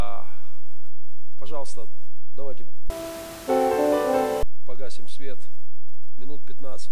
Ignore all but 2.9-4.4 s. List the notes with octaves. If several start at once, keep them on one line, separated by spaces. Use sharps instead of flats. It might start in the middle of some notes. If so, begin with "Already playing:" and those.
Already playing: E4 G4
C4 F#4 A4
A4 C5
D4
B4 D5
C4
A4 C5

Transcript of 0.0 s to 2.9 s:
Пожалуйста, Давайте